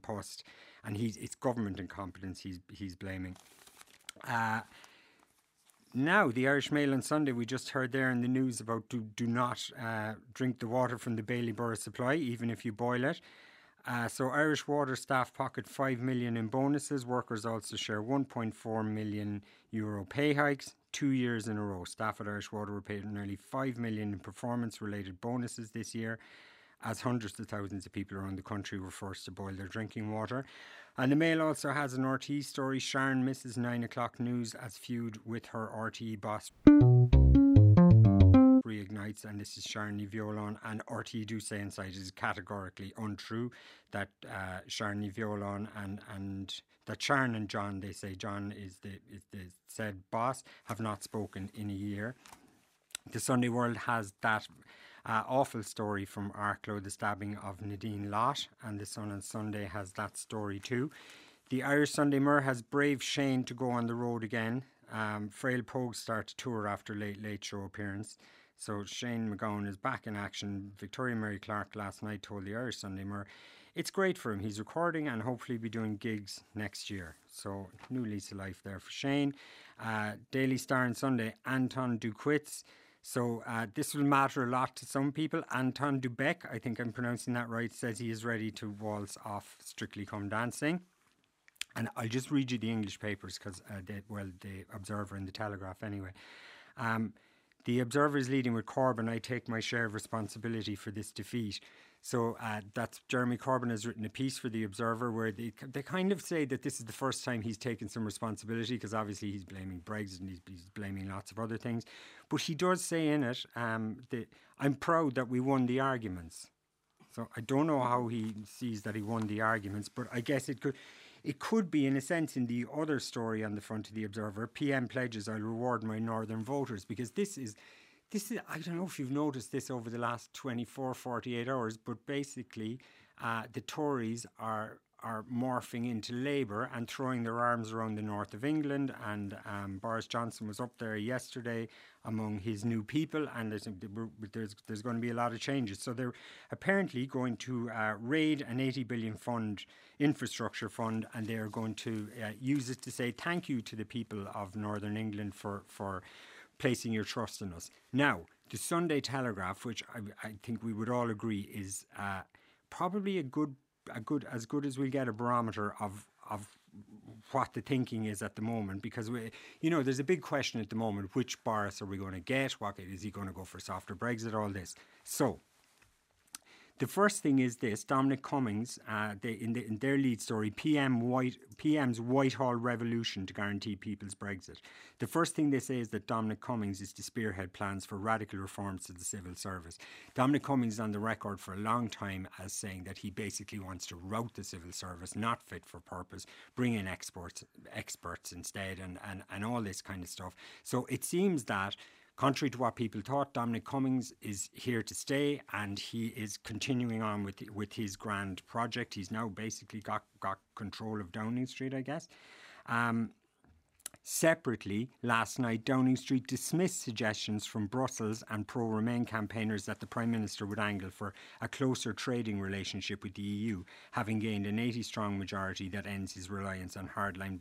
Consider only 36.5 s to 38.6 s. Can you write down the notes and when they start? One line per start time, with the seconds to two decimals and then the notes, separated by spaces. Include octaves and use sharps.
36.67 D4
36.81 B2
37.13 C2
37.35 C#4
37.56 G#2
37.77 F3
37.91 A2
38.05 G2
38.20 F#2
38.34 C4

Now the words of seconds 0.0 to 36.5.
Post, and he's it's government incompetence he's he's blaming. Uh, now, the Irish Mail on Sunday, we just heard there in the news about do, do not uh, drink the water from the Bailieborough supply, even if you boil it. Uh, so Irish Water staff pocket 5 million in bonuses. Workers also share 1.4 million euro pay hikes. Two years in a row, staff at Irish Water were paid nearly 5 million in performance related bonuses this year as hundreds of thousands of people around the country were forced to boil their drinking water. And the Mail also has an RTE story. Sharon misses nine o'clock news as feud with her RTE boss